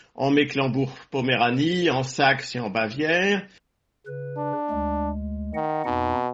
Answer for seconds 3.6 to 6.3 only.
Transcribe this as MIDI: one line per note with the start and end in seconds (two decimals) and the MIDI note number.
4.07 4.52 49
4.07 4.52 71
4.37 5.10 62
4.70 5.51 38
4.70 5.51 56
5.54 5.81 51
5.54 5.85 75
5.54 5.85 78
5.85 6.13 41
5.85 6.30 47
5.85 6.13 63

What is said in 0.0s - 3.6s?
en Mecklembourg-Poméranie, en Saxe et en Bavière.